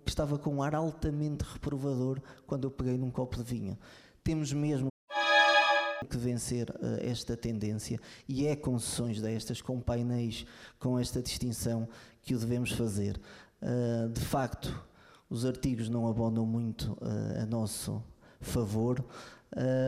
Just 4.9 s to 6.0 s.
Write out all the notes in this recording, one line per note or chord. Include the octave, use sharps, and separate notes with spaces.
E4 D5 G#5 D#6 G#6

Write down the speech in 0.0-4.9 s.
que estava com um ar altamente reprovador quando eu peguei num copo de vinho. Temos mesmo